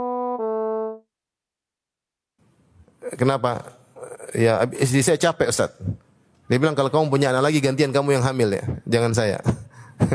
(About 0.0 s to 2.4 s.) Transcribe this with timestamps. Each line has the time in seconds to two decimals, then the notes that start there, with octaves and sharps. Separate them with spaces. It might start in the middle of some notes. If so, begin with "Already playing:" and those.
Already playing: B3
0.39 A3